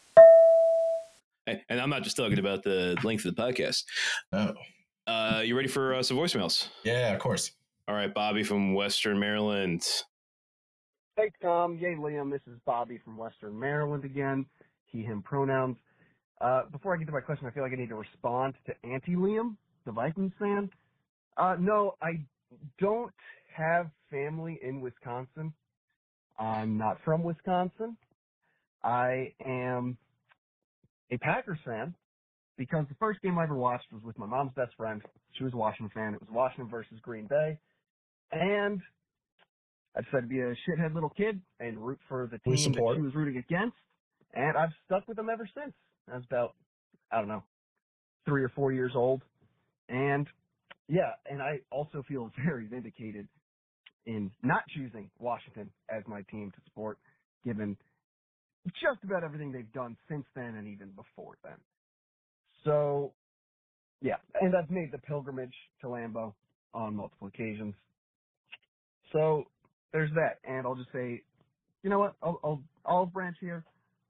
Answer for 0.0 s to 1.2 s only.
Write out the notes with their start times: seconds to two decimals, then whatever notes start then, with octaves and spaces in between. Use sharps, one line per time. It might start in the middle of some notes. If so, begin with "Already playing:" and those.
0.17 E5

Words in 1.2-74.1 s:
and i'm not just talking about the length of the podcast Oh. Uh, you ready for uh, some voicemails? Yeah, of course. All right, Bobby from Western Maryland. Hey Tom, yay Liam, this is Bobby from Western Maryland again. He, him pronouns. Uh, before I get to my question, I feel like I need to respond to Auntie Liam, the Vikings fan. Uh, no, I don't have family in Wisconsin. I'm not from Wisconsin. I am a Packers fan because the first game I ever watched was with my mom's best friend. She was a Washington fan. It was Washington versus Green Bay. And I decided to be a shithead little kid and root for the team that she was rooting against. And I've stuck with them ever since. I was about, I don't know, three or four years old. And yeah, and I also feel very vindicated in not choosing Washington as my team to support, given just about everything they've done since then and even before then. So, yeah, and I've made the pilgrimage to Lambeau on multiple occasions. So there's that, and I'll just say, you know what? I'll, I'll olive branch here.